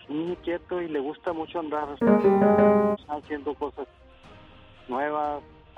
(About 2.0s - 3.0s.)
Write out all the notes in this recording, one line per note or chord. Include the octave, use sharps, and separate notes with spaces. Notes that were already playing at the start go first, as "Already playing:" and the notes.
A#3
G#3
G3
G#3
G#3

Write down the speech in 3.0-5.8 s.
haciendo cosas nuevas,